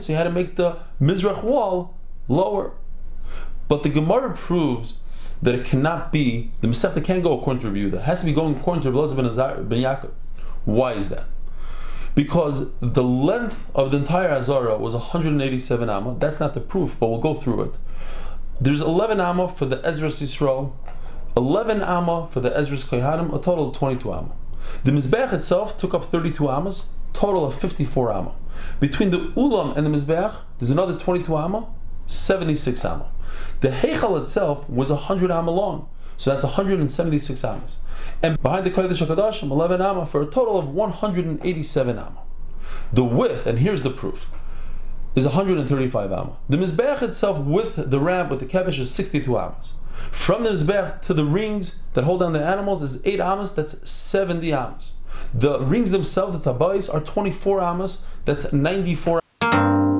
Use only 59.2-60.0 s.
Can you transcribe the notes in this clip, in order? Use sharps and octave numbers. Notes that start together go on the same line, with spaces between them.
A#3
G2 C4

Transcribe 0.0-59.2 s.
so you had to make the Mizrach wall lower. But the Gemara proves that it cannot be the Masechta can't go according to Rabbi Yehuda. It has to be going according to Rabbi ben, ben Yaakov. Why is that? Because the length of the entire Azara was 187 amma. That's not the proof, but we'll go through it. There's 11 amma for the Ezra's Yisrael, 11 amma for the Ezra's Kohanim, a total of 22 amma. The Mizbeach itself took up 32 ammas, total of 54 amma. Between the Ulam and the Mizbeach, there's another 22 amma, 76 amma. The Heichal itself was 100 amma long, so that's 176 ammas. And behind the Kodesh HaKadoshim, 11 amma for a total of 187 amma. The width, and here's the proof, is 135 amma. The Mizbeach itself with the ramp, with the kevish, is 62 ammas. From the Mizbeach to the rings that hold down the animals is 8 ammas, that's 70 ammas. The rings themselves, the tabais, are 24 amas, that's 94